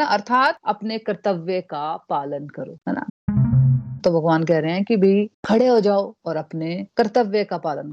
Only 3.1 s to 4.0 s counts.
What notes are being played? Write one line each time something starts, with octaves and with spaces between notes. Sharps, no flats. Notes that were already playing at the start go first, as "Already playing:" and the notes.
G#3
C3
A#3
C3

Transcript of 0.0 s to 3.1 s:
ना? अर्थात अपने कर्तव्य का पालन करो, है ना?